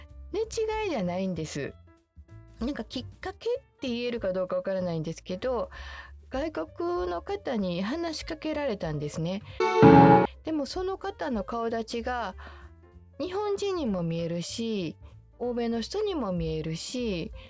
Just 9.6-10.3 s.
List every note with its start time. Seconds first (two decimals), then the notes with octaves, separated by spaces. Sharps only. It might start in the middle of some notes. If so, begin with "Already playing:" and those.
Already playing: F#4 A4
9.83 E2 C#3 F#3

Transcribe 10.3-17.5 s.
でもその方の顔立ちが日本人にも見えるし欧米の人にも見えるし